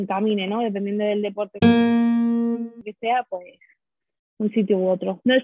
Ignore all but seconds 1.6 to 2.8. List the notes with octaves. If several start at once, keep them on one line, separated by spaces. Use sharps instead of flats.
A#3